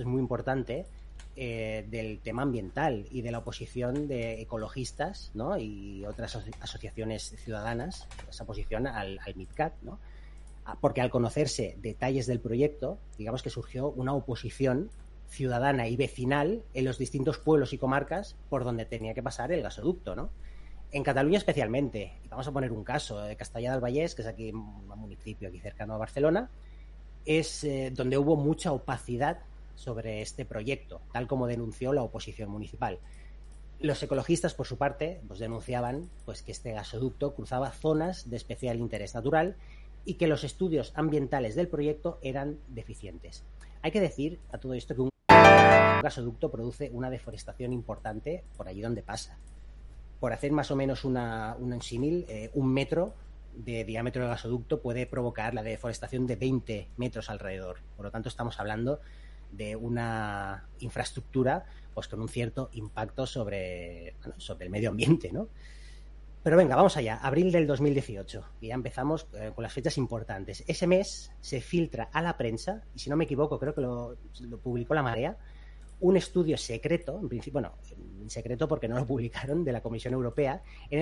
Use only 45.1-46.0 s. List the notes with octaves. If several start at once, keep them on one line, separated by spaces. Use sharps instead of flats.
G2 E3 A3 E5 A5
D5 G5
D5 G5
E5